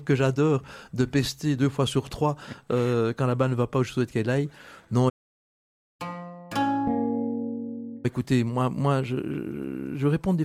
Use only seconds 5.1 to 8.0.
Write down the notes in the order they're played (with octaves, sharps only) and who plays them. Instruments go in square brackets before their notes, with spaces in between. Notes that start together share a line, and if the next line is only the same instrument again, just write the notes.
[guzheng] F3
A2 C#4
[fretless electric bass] A#3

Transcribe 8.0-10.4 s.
écoutez, moi, moi, je, réponds de